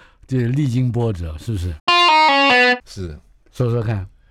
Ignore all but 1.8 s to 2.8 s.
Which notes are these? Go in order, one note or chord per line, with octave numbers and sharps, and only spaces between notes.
F4
D#4
C#4
B3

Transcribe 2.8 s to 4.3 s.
是，说说看，